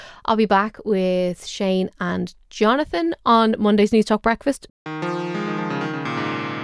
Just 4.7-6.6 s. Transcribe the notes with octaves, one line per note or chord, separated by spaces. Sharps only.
D#3
F3
G#3
D#3
F3
C#3
D#3
C#3
A#2
G#2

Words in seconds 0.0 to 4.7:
I'll be back with Shane and Jonathan on Monday's Newstalk Breakfast.